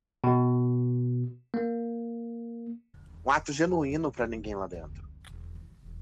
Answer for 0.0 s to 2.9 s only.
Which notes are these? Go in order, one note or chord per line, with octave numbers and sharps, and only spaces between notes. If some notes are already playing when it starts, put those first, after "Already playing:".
B2
A#3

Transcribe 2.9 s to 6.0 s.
um ato genuíno pra ninguém lá dentro.